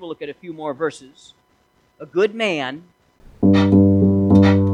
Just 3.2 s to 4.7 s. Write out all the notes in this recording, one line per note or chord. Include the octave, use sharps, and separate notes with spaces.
G2
G2
G3
G2